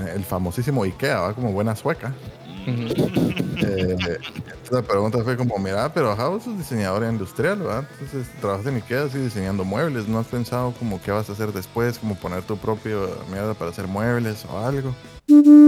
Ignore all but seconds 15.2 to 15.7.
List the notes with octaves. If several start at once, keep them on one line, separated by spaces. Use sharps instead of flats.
D4
D4